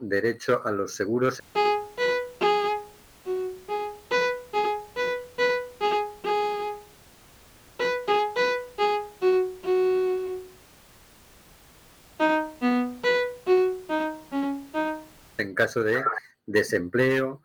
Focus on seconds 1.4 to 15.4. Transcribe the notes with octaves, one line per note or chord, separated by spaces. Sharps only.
G#4
B4
G#4
F#4
G#4
B4
G#4
B4
B4
G#4
G#4
B4
G#4
B4
G#4
F#4
F#4
D#4
B3
B4
F#4
D#4
C#4
D#4